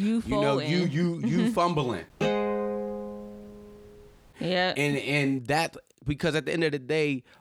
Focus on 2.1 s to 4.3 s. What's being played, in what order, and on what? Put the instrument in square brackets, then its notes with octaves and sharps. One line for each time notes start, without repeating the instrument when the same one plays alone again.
[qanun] G#3 C5 D#5 F#5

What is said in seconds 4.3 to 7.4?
Yeah. and and that because at the end of the day,